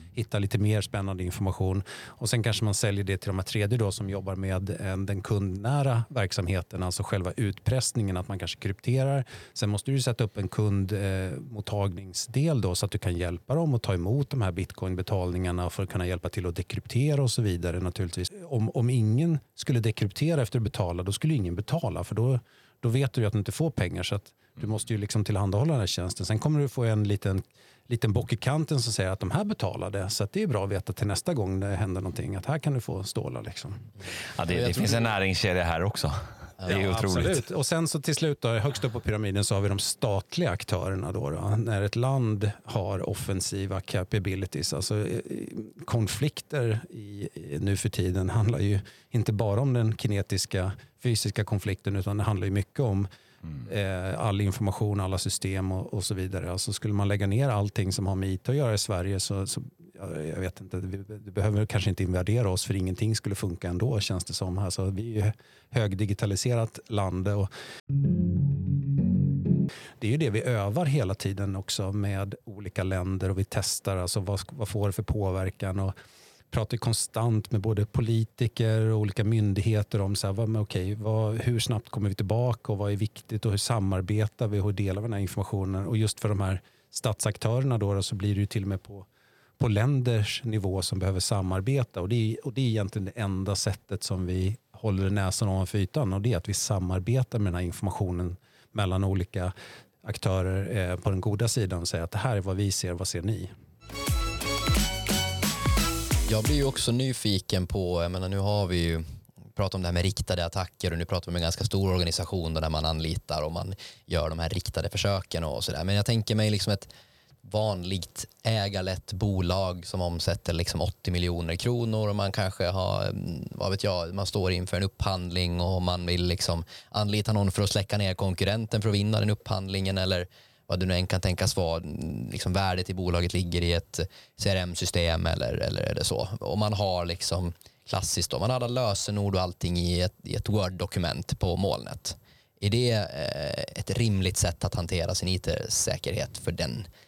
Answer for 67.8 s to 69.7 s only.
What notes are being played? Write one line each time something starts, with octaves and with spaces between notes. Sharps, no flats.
C#3
F#2 F3 G#3
F#2
C#3
F#2
C#3
C#3
F#2 F#3 A#3
C#3
F#2
C#3 F3 G#3